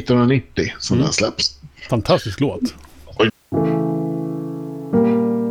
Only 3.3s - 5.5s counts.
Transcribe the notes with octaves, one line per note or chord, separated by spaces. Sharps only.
C#3 E3 A3
A#2 G3 A#3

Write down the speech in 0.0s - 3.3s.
1990 som mm. den släpps. Fantastisk låt. Och